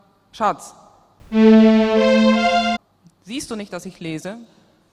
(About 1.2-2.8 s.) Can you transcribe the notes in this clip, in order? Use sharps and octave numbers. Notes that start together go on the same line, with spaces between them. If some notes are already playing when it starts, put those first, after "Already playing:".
A3
C5
F5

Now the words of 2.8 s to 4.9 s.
siehst du nicht, dass ich lese?